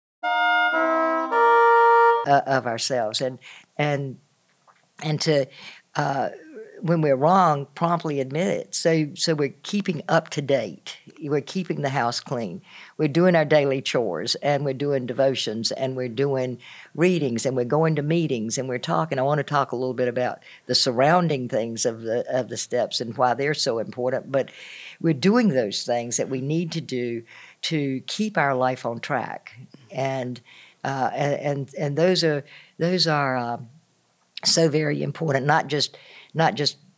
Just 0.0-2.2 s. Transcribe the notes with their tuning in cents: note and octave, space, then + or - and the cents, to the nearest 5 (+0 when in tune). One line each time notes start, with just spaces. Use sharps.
D#4 +0 F5 +35
C4 +0 E4 -25
A#4 +0 D5 +0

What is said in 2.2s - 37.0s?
uh, of ourselves, and and and to uh, when we're wrong, promptly admit it. So, so we're keeping up to date. We're keeping the house clean. We're doing our daily chores, and we're doing devotions, and we're doing readings, and we're going to meetings, and we're talking. I want to talk a little bit about the surrounding things of the of the steps and why they're so important. But we're doing those things that we need to do to keep our life on track, and uh, and, and those are those are um, so very important. Not just not just